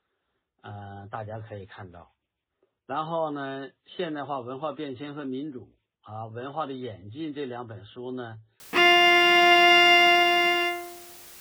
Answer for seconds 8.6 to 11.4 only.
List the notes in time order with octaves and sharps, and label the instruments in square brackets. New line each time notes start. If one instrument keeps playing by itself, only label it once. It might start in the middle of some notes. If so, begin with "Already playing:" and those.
[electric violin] F4 F5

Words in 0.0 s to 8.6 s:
呃，大家可以看到。然后呢，现代化文化变迁和民主啊，文化的演进这两本书呢，